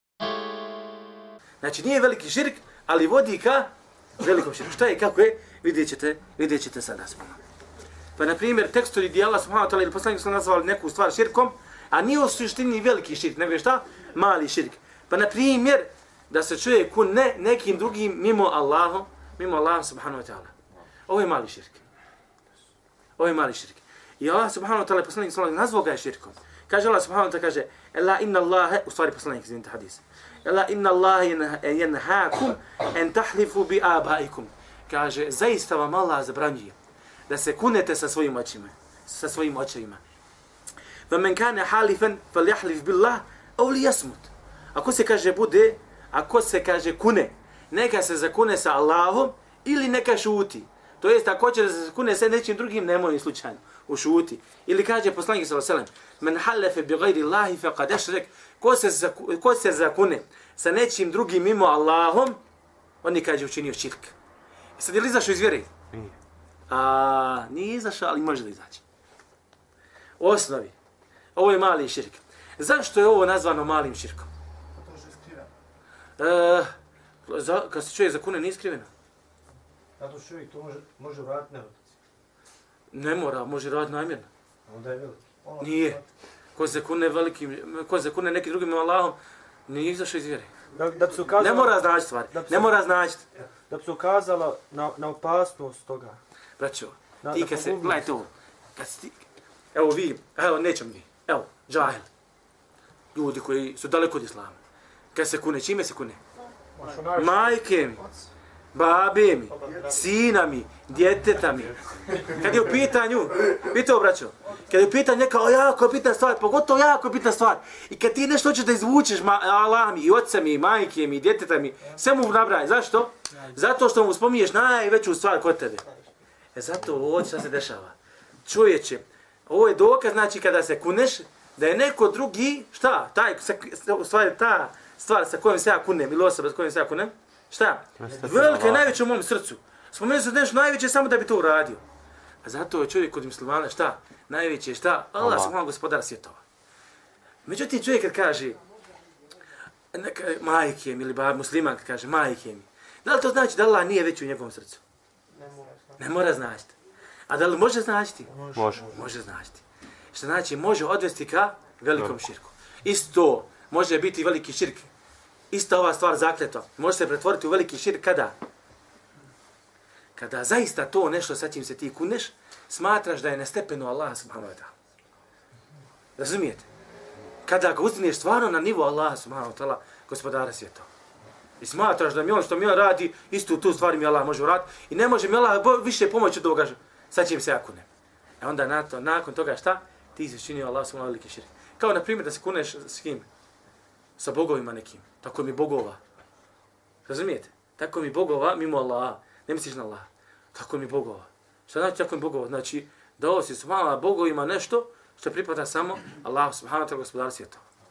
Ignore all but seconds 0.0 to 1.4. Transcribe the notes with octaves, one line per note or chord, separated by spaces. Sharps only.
G#3 A3 E4 F4 G4 C#5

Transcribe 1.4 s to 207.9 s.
Znači nije veliki širk, ali vodi ka velikom širku. Šta je kako je, vidjet ćete, vidjet ćete sada spomenu. Pa, na primjer, tekstovi gdje Allah subhanahu wa ta'ala ili poslanik su nazvali neku stvar širkom, a nije u suštini veliki širk, nego je šta? Mali širk. Pa, na primjer, da se čuje ne nekim drugim mimo Allaha, mimo Allaha subhanahu wa ta'ala. Ovo je mali širk. Ovo je mali širk. I Allah subhanahu wa ta'ala poslanik sallallahu nazvao ga je širkom. Kaže Allah subhanahu wa ta'ala kaže Ela inna Allahe, u stvari poslanik izvinite hadis. Ela inna Allahe jenhakum en tahlifu bi abaikum. Kaže, zaista vam Allah zabranjuje da se kunete sa svojim očima, sa svojim očevima. Va men kana halifan falyahlif billah aw liyasmut. Ako se kaže bude, ako se kaže kune, neka se zakune sa Allahom ili neka šuti. To jest ako će da se kune sa nečim drugim, nemoj slučajno, u šuti. Ili kaže poslanik sallallahu alejhi ve sellem: "Men halafa bi ghayri Allahi faqad ashrak." Ko se zaku- ko se zakune sa nečim drugim mimo Allahom, on je kaže učinio širk. I sad je li izašao iz vjere? Nije. A, nije izašao, ali može da izaći. U osnovi, ovo je mali širk. Zašto je ovo nazvano malim širkom? To što je skriven. E, za, kad se čovjek zakune, nije skriveno. Zato što čovjek to može, može vratiti nevelici. Ne mora, može raditi namjerno. Onda je veliki. Ono, Nije. Ko se kune velikim, ko se kune nekim drugim Allahom, nije izašao iz vjere. Da, da bi se ukazalo, Ne mora znaći stvari. Da se- Ne mora znaći. da bi se ukazalo na, na opasnost toga. Braćo, Na- ti kad se, gledajte ovo, kad si ti, evo vi, evo nećemo vi, evo, džahil, ljudi koji su daleko od islama, kad se kune, čime se kune? Majke mi, babe mi, sina mi, djeteta mi. Kad je u pitanju, vidite obraćao, kad je u pitanju neka o, jako bitna stvar, pogotovo jako bitna stvar, i kad ti nešto hoćeš da izvučeš ma, Allah mi, i oca mi, i majke mi, i djeteta mi, sve mu nabraj. Zašto? Zato što mu spominješ najveću stvar kod tebe. E zato ovo se dešava. Čovječe, ovo je dokaz, znači kada se kuneš, da je neko drugi, šta, taj, u stvari ta stvar sa kojom se ja kunem, ili osoba sa kojom se ja kunem, šta? Velika je najveća u mom srcu. Spomenuo se nešto najveće samo da bi to uradio. A zato je čovjek kod muslimana šta? Najveće je šta? Allah, Allah. subhanahu gospodar svjetova. Međutim, čovjek kad kaže, neka, majke mi ili ba, musliman kad kaže majke mi, da li to znači da Allah nije veći u njegovom srcu? Ne mora značiti. A da li može značiti? Može. Može značiti. Što znači može odvesti ka velikom širku. Isto može biti veliki širk. Ista ova stvar zakletva. Može se pretvoriti u veliki širk kada? Kada zaista to nešto sa čim se ti kuneš, smatraš da je na stepenu Allaha subhanahu wa ta'ala. Razumijete? Kada ga uzdigneš stvarno na nivo Allaha subhanahu wa ta'ala, gospodara svjetova. I smatraš da mi on što mi on radi, istu tu stvar mi Allah može uraditi i ne može mi Allah više pomoći od ovoga sa čim se ja kunem. E onda na to, nakon toga šta? Ti si činio Allah subhanahu veliki širk. Kao, na primjer, da se kuneš s kim? Sa bogovima nekim. Tako mi bogova. Razumijete? Tako mi bogova mimo Allaha. Ne misliš na Allaha. Tako mi bogova. Šta znači tako mi bogova? Znači, dao si subhanallah bogovima nešto što pripada samo Allahu subhanahu wa ta'ala gospodar svijeta.